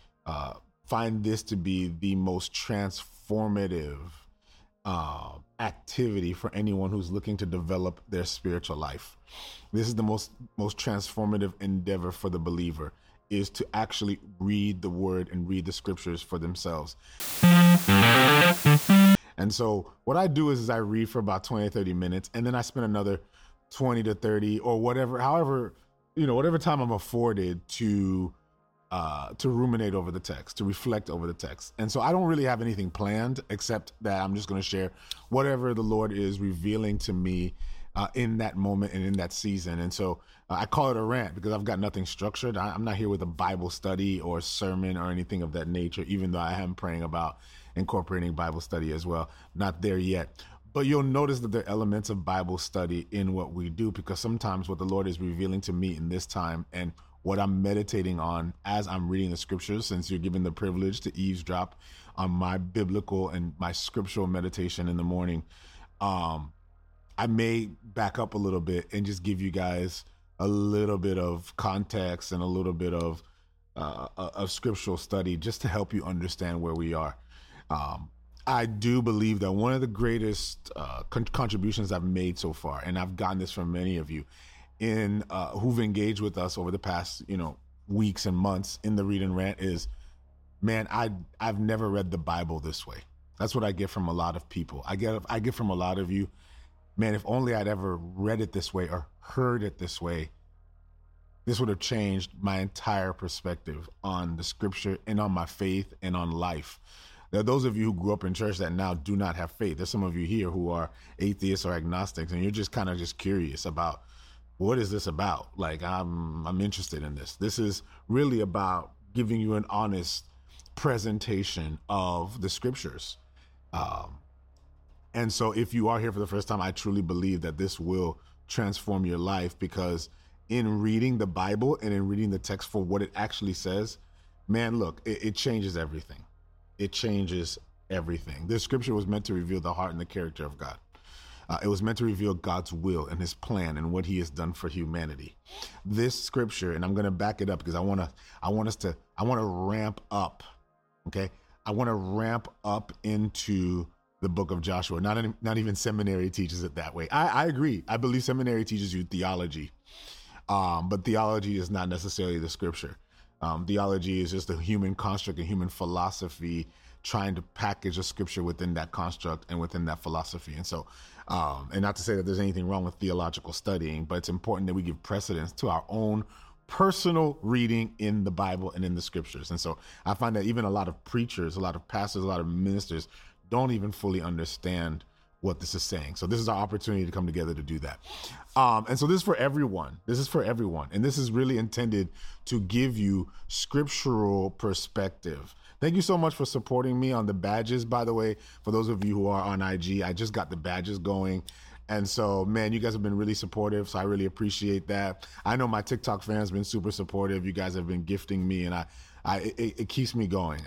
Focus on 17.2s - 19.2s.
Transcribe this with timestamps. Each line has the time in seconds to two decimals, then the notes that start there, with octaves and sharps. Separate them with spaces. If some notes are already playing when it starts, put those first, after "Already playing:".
17.43 F3
17.88 G2
18.02 A#2
18.15 C3
18.28 D3
18.41 F3
18.66 D3
18.90 G3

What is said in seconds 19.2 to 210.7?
And so what I do is, is I read for about 20 or 30 minutes and then I spend another 20 to 30 or whatever, however, you know, whatever time I'm afforded to uh, to ruminate over the text, to reflect over the text. And so I don't really have anything planned except that I'm just going to share whatever the Lord is revealing to me uh, in that moment and in that season. And so uh, I call it a rant because I've got nothing structured. I, I'm not here with a Bible study or sermon or anything of that nature, even though I am praying about incorporating Bible study as well. Not there yet. But you'll notice that there are elements of Bible study in what we do because sometimes what the Lord is revealing to me in this time and what I'm meditating on as I'm reading the scriptures, since you're given the privilege to eavesdrop on my biblical and my scriptural meditation in the morning, um, I may back up a little bit and just give you guys a little bit of context and a little bit of uh, of scriptural study just to help you understand where we are. Um, I do believe that one of the greatest uh, con- contributions I've made so far, and I've gotten this from many of you, in uh, who've engaged with us over the past, you know, weeks and months in the read and rant is, man, I I've never read the Bible this way. That's what I get from a lot of people. I get I get from a lot of you, man. If only I'd ever read it this way or heard it this way, this would have changed my entire perspective on the Scripture and on my faith and on life. Are those of you who grew up in church that now do not have faith. There's some of you here who are atheists or agnostics, and you're just kind of just curious about what is this about? Like, I'm I'm interested in this. This is really about giving you an honest presentation of the scriptures. Um, and so, if you are here for the first time, I truly believe that this will transform your life because in reading the Bible and in reading the text for what it actually says, man, look, it, it changes everything. It changes everything. This scripture was meant to reveal the heart and the character of God. Uh, it was meant to reveal God's will and his plan and what he has done for humanity. This scripture, and I'm going to back it up because I want to, I want us to, I want to ramp up. Okay. I want to ramp up into the book of Joshua. Not, any, not even seminary teaches it that way. I, I agree. I believe seminary teaches you theology. Um, but theology is not necessarily the scripture. Um, theology is just a human construct, a human philosophy trying to package a scripture within that construct and within that philosophy. And so, um, and not to say that there's anything wrong with theological studying, but it's important that we give precedence to our own personal reading in the Bible and in the scriptures. And so I find that even a lot of preachers, a lot of pastors, a lot of ministers don't even fully understand what this is saying. So this is our opportunity to come together to do that. Um, and so this is for everyone. This is for everyone. And this is really intended to give you scriptural perspective. Thank you so much for supporting me on the badges. By the way, for those of you who are on IG, I just got the badges going. And so, man, you guys have been really supportive. So I really appreciate that. I know my TikTok fans been super supportive. You guys have been gifting me and I, I, it, it keeps me going.